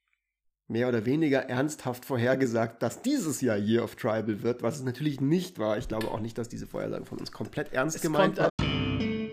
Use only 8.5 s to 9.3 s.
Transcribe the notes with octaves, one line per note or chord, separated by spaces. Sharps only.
G1 C2 D3
A3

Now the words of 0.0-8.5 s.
mehr oder weniger ernsthaft vorhergesagt, dass dieses Jahr Year of Tribal wird, was es natürlich nicht war. Ich glaube auch nicht, dass diese Vorhersage von uns komplett ernst Es gemeint kommt war.